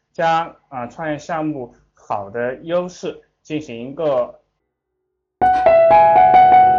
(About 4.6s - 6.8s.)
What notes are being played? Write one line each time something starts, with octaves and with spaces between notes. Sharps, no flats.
F#5
E5
G#5
F#5
F#5
F#5